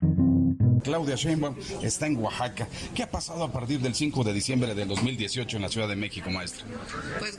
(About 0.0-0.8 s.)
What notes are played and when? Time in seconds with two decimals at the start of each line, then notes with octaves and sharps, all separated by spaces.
0.02 F2 D#3
0.16 F1 F#2 E3 C4
0.60 G#2 B2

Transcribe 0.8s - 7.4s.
Claudia Sheinbaum está en Oaxaca. ¿Qué ha pasado a partir del 5 de diciembre del 2018 en la Ciudad de México, maestra? Pues